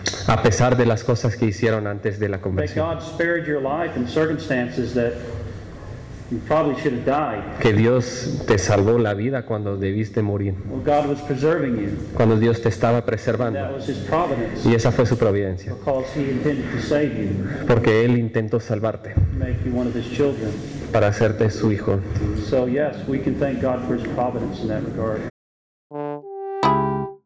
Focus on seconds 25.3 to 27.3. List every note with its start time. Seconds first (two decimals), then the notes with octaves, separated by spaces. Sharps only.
25.92 D3
26.24 G4
26.63 C#2 E4 G#4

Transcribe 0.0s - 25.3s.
a pesar de las cosas que hicieron antes de la That conversión. God spared your life in circumstances that you probably should have died. Que Dios te salvó la vida cuando debiste morir, Well, God was preserving you. cuando Dios te estaba That preservando. was His providence Y esa fue su providencia, because He intended to save you, porque Él intentó salvarte make you one of His children. para hacerte su hijo. So yes, we can thank God for His providence in that regard.